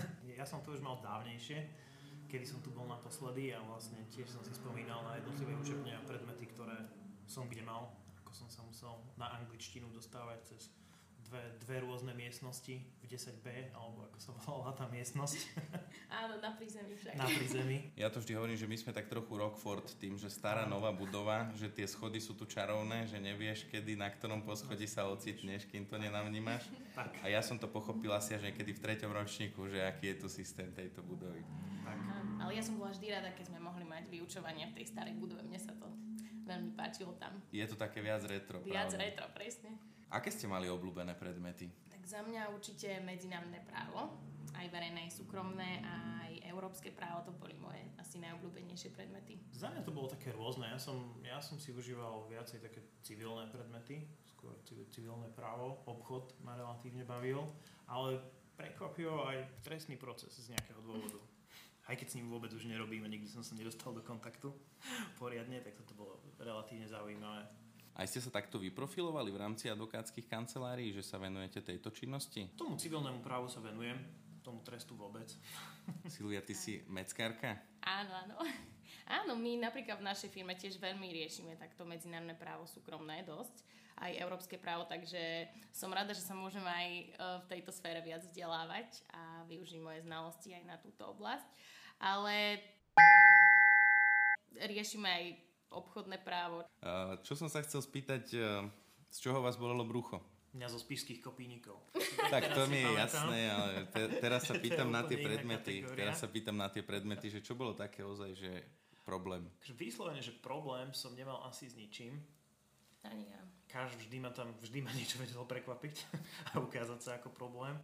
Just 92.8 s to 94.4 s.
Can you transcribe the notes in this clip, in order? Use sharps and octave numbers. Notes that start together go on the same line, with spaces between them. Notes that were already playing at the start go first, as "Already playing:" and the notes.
G#5 G6 A6 B6 C7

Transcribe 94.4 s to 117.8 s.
riešime aj obchodné právo. Čo som sa chcel spýtať, e, z čoho vás bolelo brucho? Mňa zo spíšských kopínikov. Tak to mi je jasné, ale te, teraz sa pýtam na tie predmety. Teraz sa pýtam na tie predmety, že čo bolo také ozaj, že problém? Vyslovene, že problém som nemal asi s ničím. Ani ja. Káž vždy ma tam, vždy ma niečo vedelo prekvapiť a ukázať sa ako problém.